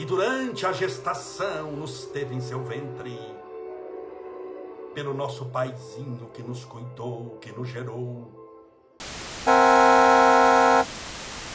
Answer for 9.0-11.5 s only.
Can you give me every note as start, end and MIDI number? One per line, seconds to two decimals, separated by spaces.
9.47 10.80 60
9.47 10.80 70
9.47 10.80 76
9.47 10.80 78
9.47 10.80 80